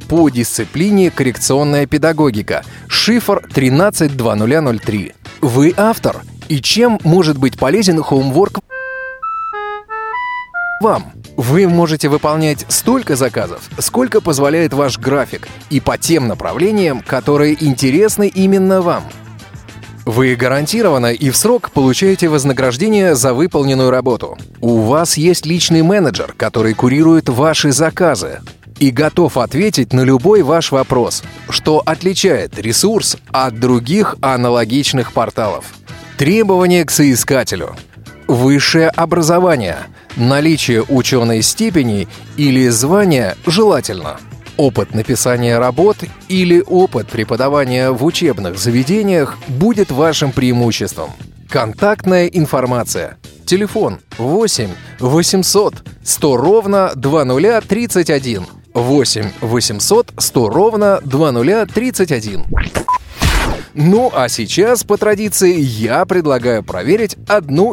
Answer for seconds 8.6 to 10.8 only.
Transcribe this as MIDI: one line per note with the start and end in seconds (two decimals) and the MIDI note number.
8.71 9.14 72
9.23 9.51 88
9.54 9.76 68
9.90 10.08 69
10.13 10.43 83
10.54 10.76 77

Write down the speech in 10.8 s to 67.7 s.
вам? Вы можете выполнять столько заказов, сколько позволяет ваш график, и по тем направлениям, которые интересны именно вам– вы гарантированно и в срок получаете вознаграждение за выполненную работу. У вас есть личный менеджер, который курирует ваши заказы и готов ответить на любой ваш вопрос, что отличает ресурс от других аналогичных порталов. Требования к соискателю. Высшее образование, наличие ученой степени или звания желательно– Опыт написания работ или опыт преподавания в учебных заведениях будет вашим преимуществом. Контактная информация. Телефон 8 800 100 ровно 2031. 8 800 100 ровно 2031. Ну а сейчас, по традиции, я предлагаю проверить одну